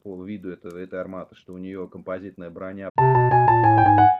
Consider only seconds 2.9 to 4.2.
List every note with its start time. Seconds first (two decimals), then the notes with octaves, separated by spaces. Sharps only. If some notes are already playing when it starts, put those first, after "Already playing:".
2.98 C3 A5
3.14 B2 A5
3.31 B2 G#5
3.48 A#2 A5
3.64 A2 G#5
3.78 G5
3.85 G#2 G#5
3.98 F#5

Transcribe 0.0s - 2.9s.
по виду этого, этой арматы, что у нее композитная броня